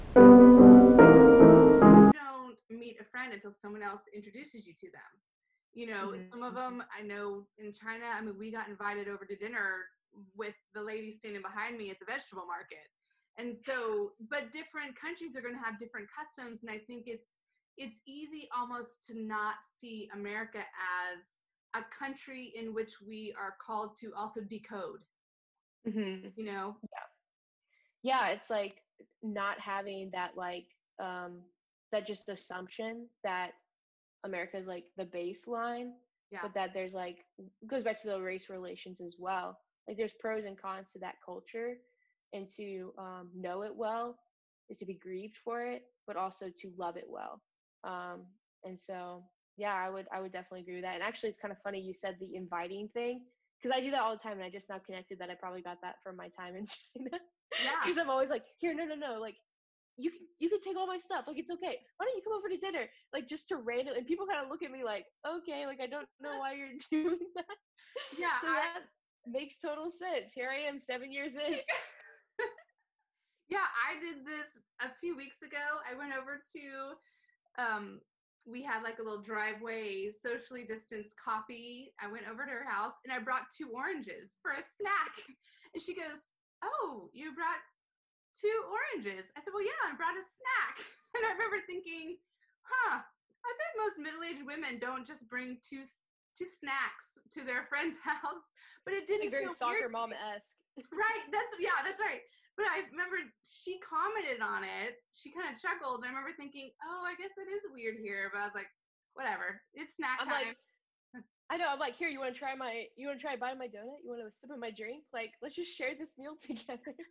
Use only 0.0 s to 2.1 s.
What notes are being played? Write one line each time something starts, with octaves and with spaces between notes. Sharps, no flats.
B2 G3 B3 C4 B4
B2 G3 C4
E3 A3 A#3 C4 D#4 A#4
E3 A3 C4 D#4
C#3 E3 G#3 G#4
G#4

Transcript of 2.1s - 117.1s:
don't meet a friend until someone else introduces you to them. You know mm-hmm. some of them i know in china i mean we got invited over to dinner with the lady standing behind me at the vegetable market. And so but different countries are going to have different customs and i think it's it's easy almost to not see america as a country in which we are called to also decode. Mm-hmm. you know? Yeah. Yeah it's like not having that like um that just assumption that America is like the baseline, yeah. but that there's like goes back to the race relations as well. Like there's pros and cons to that culture, and to um, know it well is to be grieved for it, but also to love it well. Um, and so, yeah, I would I would definitely agree with that. And actually, it's kind of funny you said the inviting thing because I do that all the time, and I just now connected that I probably got that from my time in China. Yeah. Because I'm always like, here, no, no, no, like you can you can take all my stuff, like it's okay. Why don't you come over to dinner, like just to random? And people kind of look at me like, okay, like I don't know why you're doing that. Yeah, so I- that makes total sense. Here I am, seven years in. yeah, I did this a few weeks ago. I went over to, um, we had like a little driveway, socially distanced coffee. I went over to her house and I brought two oranges for a snack. And she goes, Oh, you brought two oranges? I said, Well, yeah, I brought a snack. And I remember thinking, Huh, I bet most middle aged women don't just bring two. Two snacks to their friend's house, but it didn't Like very feel soccer weird mom esque. right that's yeah that's right but i remember she commented on it she kind of chuckled i remember thinking oh i guess that is weird here but i was like whatever it's snack I'm time like, I know. I'm like, here. You want to try my? You want to try of my donut? You want to sip of my drink? Like, let's just share this meal together.